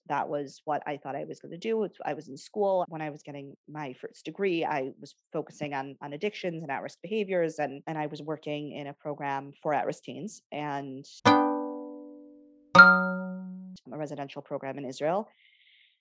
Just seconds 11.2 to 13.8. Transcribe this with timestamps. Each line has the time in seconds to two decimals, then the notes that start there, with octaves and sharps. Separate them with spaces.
11.25 B3 D4 G5
12.75 F#3 D#6 F6